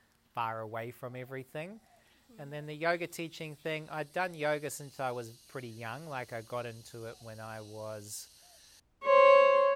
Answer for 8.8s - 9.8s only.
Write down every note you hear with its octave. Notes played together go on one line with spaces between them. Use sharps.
C5 C#5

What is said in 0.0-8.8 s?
far away from everything. And then the yoga teaching thing, I'd done yoga since I was pretty young. Like I got into it when I was